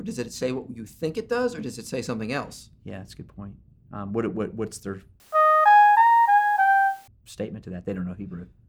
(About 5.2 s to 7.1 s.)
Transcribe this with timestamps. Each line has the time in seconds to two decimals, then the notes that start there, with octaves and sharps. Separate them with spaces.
5.34 D#5
5.66 G#5
5.97 A#5
6.28 G#5
6.58 G5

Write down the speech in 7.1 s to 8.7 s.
statement to that? They don't know Hebrew.